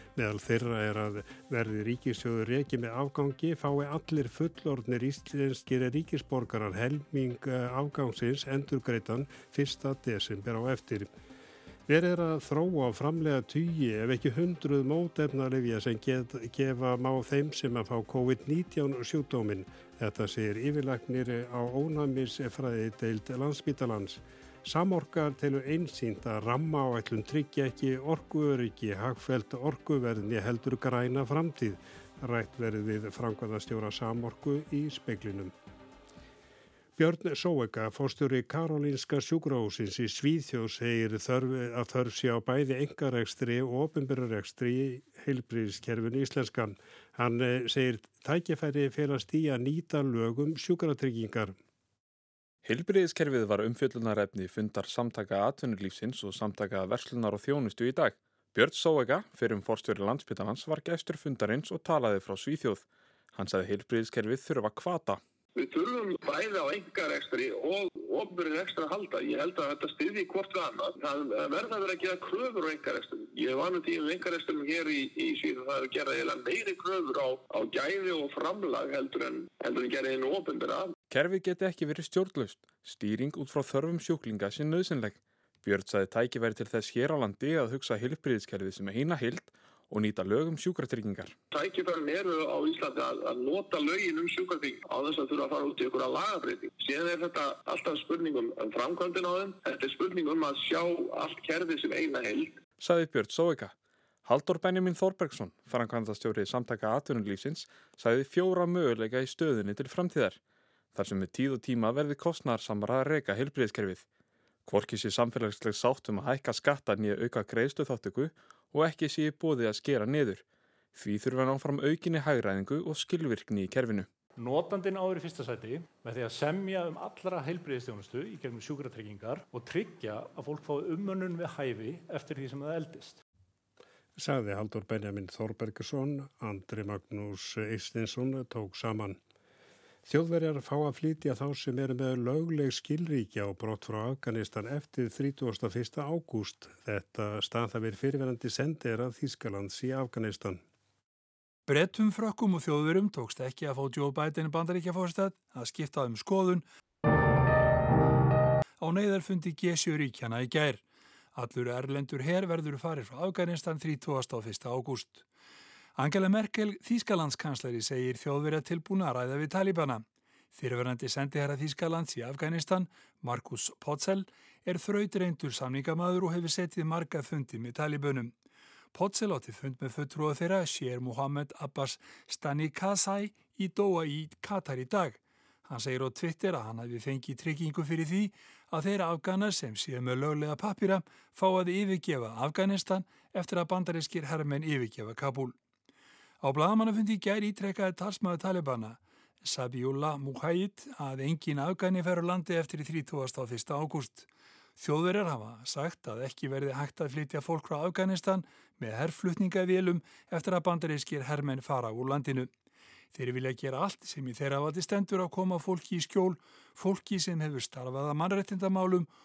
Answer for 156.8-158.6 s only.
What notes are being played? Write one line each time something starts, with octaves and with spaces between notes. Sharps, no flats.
E1 D2 C3 D#3 D5
D5
D#5
C2 C3 D#3
D#5